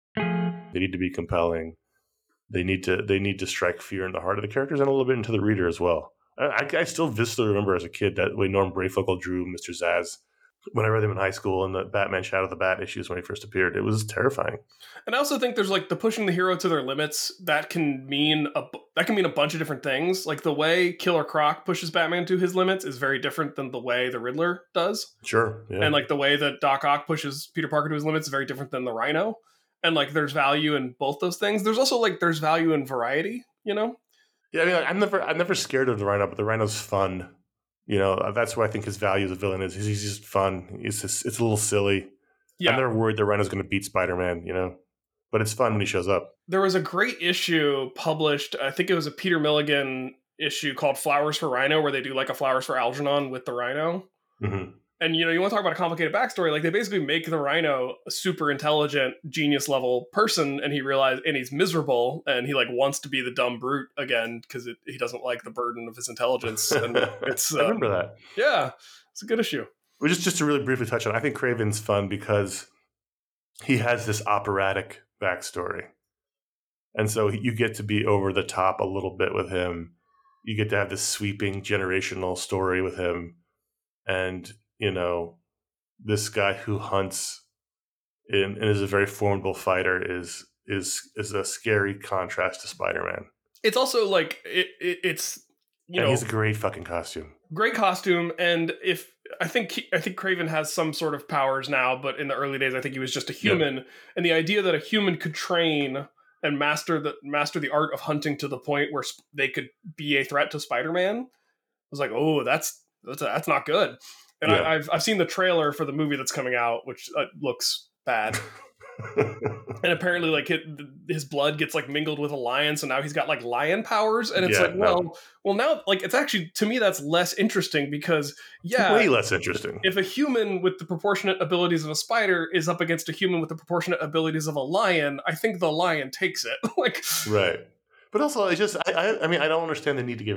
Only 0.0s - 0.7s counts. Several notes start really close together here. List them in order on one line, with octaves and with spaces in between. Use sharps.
A3 G#4 F3